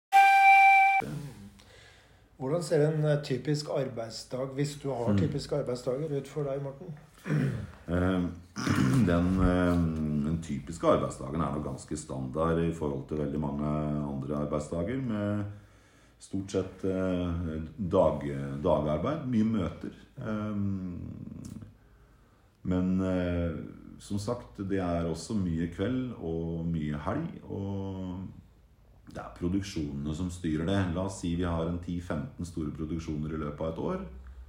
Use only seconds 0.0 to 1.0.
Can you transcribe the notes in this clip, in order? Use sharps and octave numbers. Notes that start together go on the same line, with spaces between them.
G5